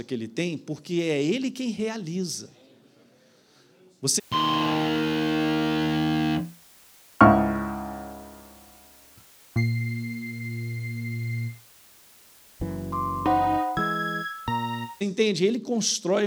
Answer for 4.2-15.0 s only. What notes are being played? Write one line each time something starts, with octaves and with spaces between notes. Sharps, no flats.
D#2 C6
C#2 G#2 C#4 E4 C#6 F6
A#2 C7
F#1 F#2 E3
C6 D6
D#4 C5 F#5 B5
E3 G#3 E6 G#6
A#2 A#5